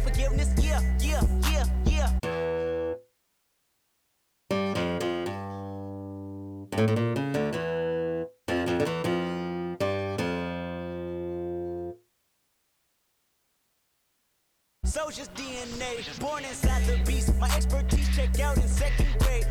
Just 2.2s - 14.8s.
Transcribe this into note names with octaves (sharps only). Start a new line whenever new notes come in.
E2 E3
G2 G3
F2 F3
F2 F3
G2
G2
A2
A2
A#2
C#3
D2 D3
E2 E3
F2 F3
F2 F3
D3
E2 E3
F2 F3
G2 G3
F2 F3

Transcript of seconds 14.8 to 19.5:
Soldier's DNA, born inside the beast. My expertise checked out in second grade.